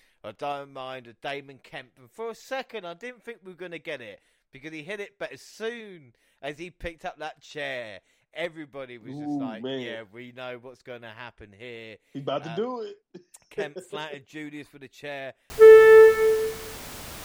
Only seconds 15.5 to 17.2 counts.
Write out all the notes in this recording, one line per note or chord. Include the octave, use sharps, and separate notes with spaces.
A4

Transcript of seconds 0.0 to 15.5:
of Diamond Mine of Damon Kemp. And for a second, I didn't think we were going to get it because he hit it, but as soon as he picked up that chair, everybody was just like, man. "Yeah, we know what's going to happen here." He's about um, to do it. Kemp flattered Julius with a chair,